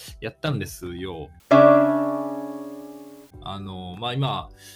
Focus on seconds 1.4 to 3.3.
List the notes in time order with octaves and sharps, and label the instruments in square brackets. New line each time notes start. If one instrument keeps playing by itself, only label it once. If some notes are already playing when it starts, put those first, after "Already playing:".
[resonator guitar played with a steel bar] C#3 C#4 D4 E5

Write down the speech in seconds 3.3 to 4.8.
あの、まあ、今、